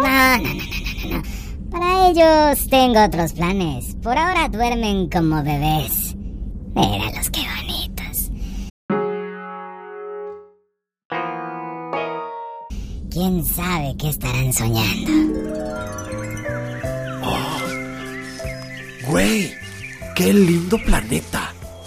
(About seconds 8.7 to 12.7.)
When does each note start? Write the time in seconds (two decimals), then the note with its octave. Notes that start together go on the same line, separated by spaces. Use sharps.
8.90 F#3 G#4
11.12 E3 F3 A#3 B3
11.93 A#4 C#5 D#5 E5 G#5 A#5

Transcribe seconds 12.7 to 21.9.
¿Quién sabe qué estarán soñando? Güey, qué lindo planeta.